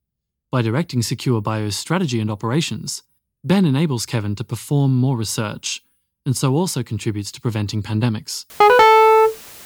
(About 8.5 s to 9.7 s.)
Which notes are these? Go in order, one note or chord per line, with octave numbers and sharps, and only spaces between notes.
G#4
B4
A4